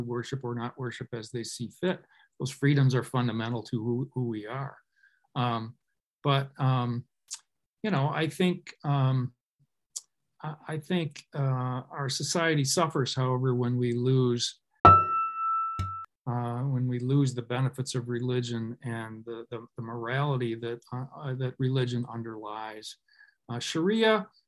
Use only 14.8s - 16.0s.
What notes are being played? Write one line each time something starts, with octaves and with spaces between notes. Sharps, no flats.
E6